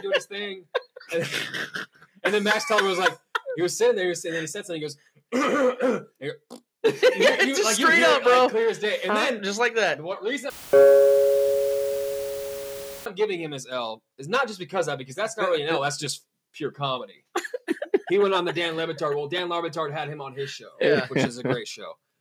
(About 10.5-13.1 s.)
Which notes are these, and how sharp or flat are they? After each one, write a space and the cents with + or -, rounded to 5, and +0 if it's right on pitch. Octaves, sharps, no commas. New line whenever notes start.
G#4 +0 C#5 +5